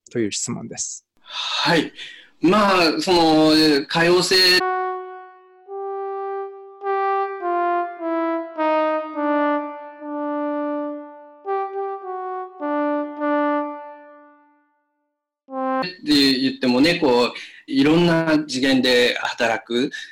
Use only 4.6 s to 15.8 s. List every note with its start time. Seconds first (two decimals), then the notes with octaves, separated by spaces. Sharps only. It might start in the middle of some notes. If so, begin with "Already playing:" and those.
Already playing: F#4
5.69 G4
6.84 G4
7.42 F4
7.99 E4
8.58 D#4
9.16 D4
10.02 D4
11.47 G4
11.75 G4
12.04 F#4
12.62 D4
13.20 D4
15.51 C4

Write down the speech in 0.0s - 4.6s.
という質問です。はい。まあ、その、可用性っ